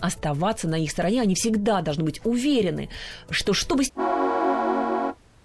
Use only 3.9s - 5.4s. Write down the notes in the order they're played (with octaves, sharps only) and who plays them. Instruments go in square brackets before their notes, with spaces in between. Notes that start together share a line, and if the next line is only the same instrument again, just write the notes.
[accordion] A#3 C#4 E4 F#4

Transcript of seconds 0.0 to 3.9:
оставаться на их стороне. Они всегда должны быть уверены, что что бы с